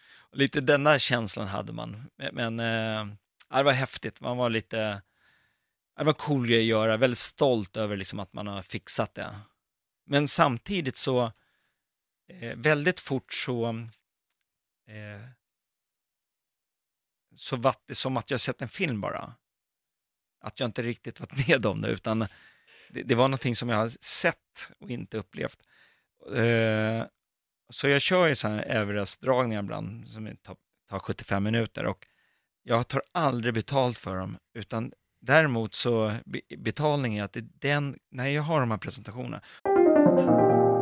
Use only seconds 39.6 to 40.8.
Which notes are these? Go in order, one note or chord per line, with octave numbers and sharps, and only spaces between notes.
G4
F4
D#4
D4
F3 C4
C4
A#2 D#4
G4
A#2 G4